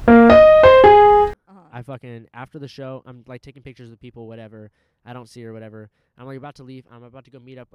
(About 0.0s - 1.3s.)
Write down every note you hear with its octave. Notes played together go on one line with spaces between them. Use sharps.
A#3
D#5
C5
G#4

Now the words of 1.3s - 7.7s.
Uh-huh. I fucking, after the show, I'm, like, taking pictures of people, whatever. I don't see her, whatever. I'm, like, about to leave. I'm about to go meet up.